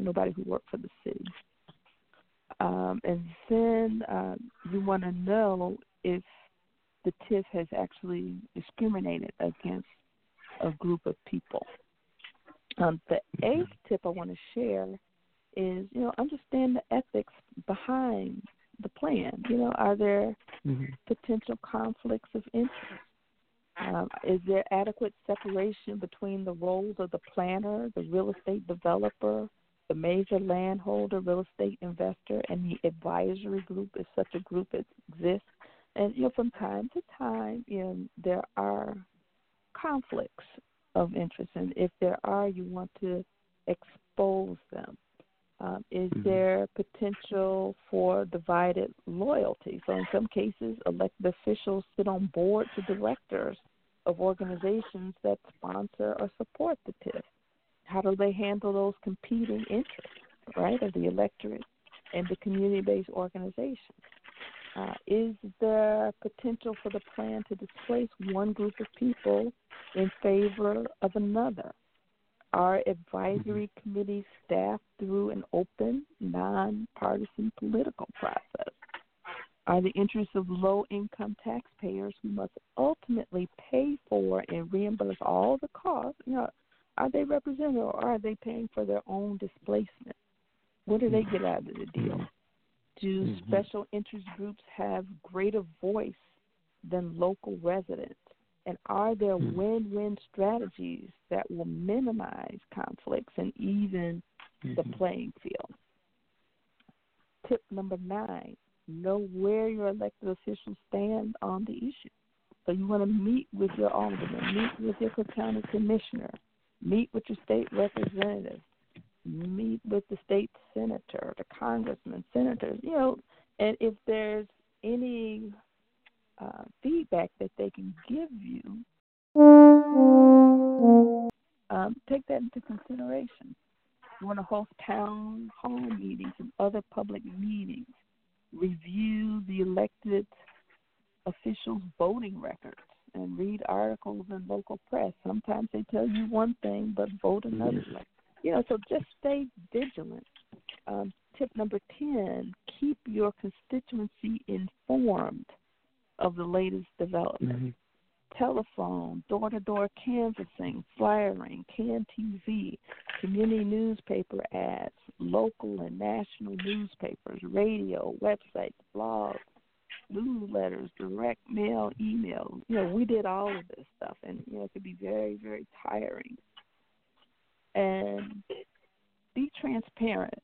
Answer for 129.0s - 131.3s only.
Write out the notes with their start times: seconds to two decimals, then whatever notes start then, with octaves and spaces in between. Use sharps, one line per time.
129.37 D4
129.95 C4
130.81 A#3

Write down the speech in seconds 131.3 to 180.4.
um, take that into consideration. You want to host town hall meetings and other public meetings. Review the elected officials' voting records and read articles in local press. Sometimes they tell you one thing, but vote another Yes. way. You know, so just stay vigilant. Um, tip number 10 keep your constituency informed of the latest developments. Mhm. Telephone, door to door canvassing, flyering, CAN TV, community newspaper ads, local and national newspapers, radio, websites, blogs, newsletters, direct mail, email. You know, we did all of this stuff, and you know, it could be very, very tiring. And be transparent.